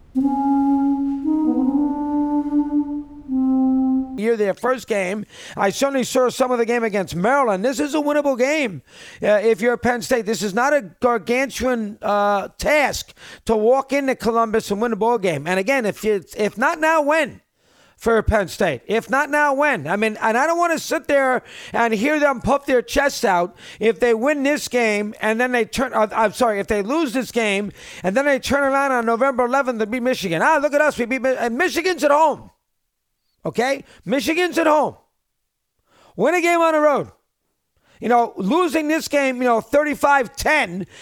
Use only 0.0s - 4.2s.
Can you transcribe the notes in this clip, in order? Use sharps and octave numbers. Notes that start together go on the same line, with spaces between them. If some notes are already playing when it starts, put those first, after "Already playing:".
C4
C#4
D#4
B3
C4
C#4
D4
C4